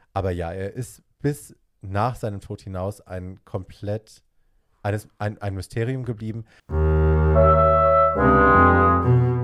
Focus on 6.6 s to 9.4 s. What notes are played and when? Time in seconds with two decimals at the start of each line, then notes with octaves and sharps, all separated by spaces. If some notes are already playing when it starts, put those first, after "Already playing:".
6.71 D#2
7.35 C#5 E5
8.17 C#2 G2 C3 G#3
8.52 F2
9.03 B2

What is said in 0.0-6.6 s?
Aber ja, er ist bis nach seinem Tod hinaus ein komplett, eines, ein, ein Mysterium geblieben.